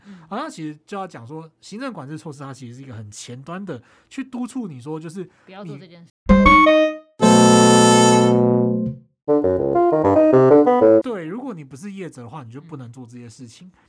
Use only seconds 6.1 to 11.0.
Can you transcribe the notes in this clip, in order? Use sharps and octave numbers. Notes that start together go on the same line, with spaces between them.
G3 C5
D#4 C#6
D#5
B2 F#3 A3 A4 C5
D3
F#2
C#2
F4
D#3
G2
D#4
C3
D3
B3
A2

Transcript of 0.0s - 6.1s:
嗯、啊，那其实就要讲说，行政管制措施它其实是一个很前端的，去督促你说，就是不要做这件事。